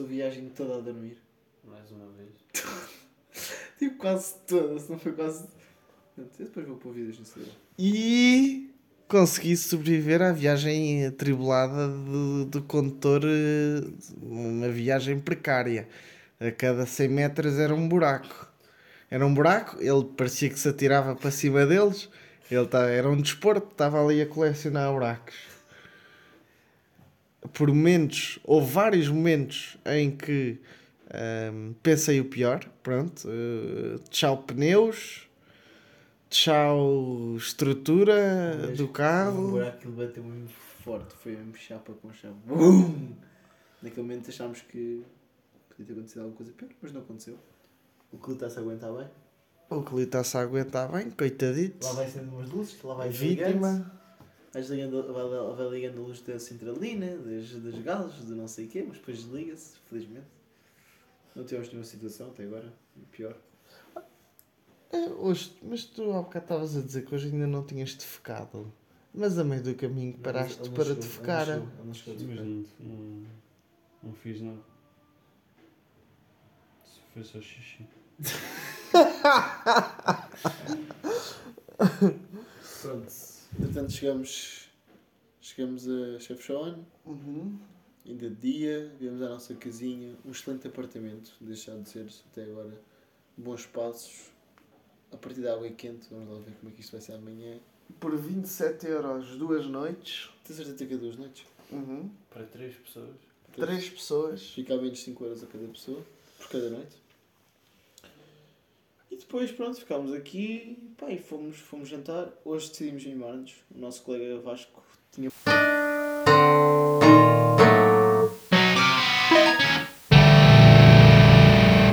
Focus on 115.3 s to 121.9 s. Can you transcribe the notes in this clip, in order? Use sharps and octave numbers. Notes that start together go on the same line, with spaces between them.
D4 D5 D#5
D3 C4 F#5 A#5
A#2 D#3 F4 A#5
A2 F#3 A3 A#3
B2 F#3 D#4
C3 D6 F6
B3 C5
E4 D#5
A#5 G#6
D#2 C#4
A1 D3 E3 G3 A3
F1 A#1 F#2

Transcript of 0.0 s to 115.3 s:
a viagem toda a dormir. Mais uma vez. Tipo, quase toda, se não foi quase. Pronto, Eu depois vou pôr vídeos no Instagram. E consegui sobreviver à viagem atribulada do, do condutor, eh, uma viagem precária. A cada 100 metros era um buraco. Era um buraco, ele parecia que se atirava para cima deles. Ele tá, era um desporto, estava ali a colecionar buracos. Por momentos, houve vários momentos em que ahm, pensei o pior. Pronto, eh, tchau pneus, tchau estrutura Mas do O carro. buraco ele bateu muito forte, foi mesmo chapa com chapa. Bum! Naquele momento achámos que podia ter acontecido alguma coisa pior, mas não aconteceu. O que está-se a aguentar bem. O que está-se a aguentar bem, coitadito. Lá vai acendendo umas luzes, lá vai. Vítima. Vai, desligando, vai, vai ligando a luz da centralina, das, das gases, de não sei o quê, mas depois desliga-se, felizmente. Não tivemos nenhuma situação até agora, pior. É, hoje, mas tu há bocado estavas a dizer que hoje ainda não tinhas defecado. Mas a meio do caminho paraste não para chegou- defecar. Ele não chegou, ele não chegou a Mas não, não, não fiz nada. Se foi só xixi. Pronto. Entretanto chegamos, chegamos a Chefchaouen, Uhum. Ainda de dia, viemos à nossa casinha, um excelente apartamento, deixado de ser até agora, bons passos, a partir da água é quente, vamos lá ver como é que isto vai ser amanhã. Por 27 euros, duas noites. Tens certeza que é duas noites? Uhum. Para três pessoas. Três pessoas. Fica a menos 5 euros a cada pessoa, por cada noite. E depois, pronto, ficámos aqui pá, e fomos, fomos jantar. Hoje decidimos animar-nos. O nosso colega Vasco tinha